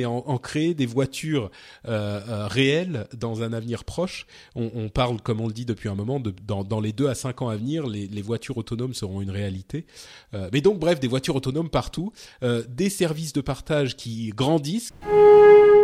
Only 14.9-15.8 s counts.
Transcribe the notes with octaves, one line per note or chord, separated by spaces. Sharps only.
G#4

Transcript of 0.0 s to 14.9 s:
et en, en créer des voitures euh, euh, réelles dans un avenir proche. On, on, parle, comme on le dit depuis un moment, de, dans, dans les deux à cinq ans à venir, les, les voitures autonomes seront une réalité. Euh, mais donc bref, des voitures autonomes partout, euh, des services de partage qui grandissent,